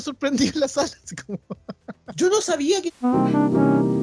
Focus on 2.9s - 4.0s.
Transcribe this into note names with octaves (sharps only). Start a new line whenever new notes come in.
B3
C3 E3 G3 A#3 C4 D#4
D4
C3 E3 G3 A#3 C#4 D#4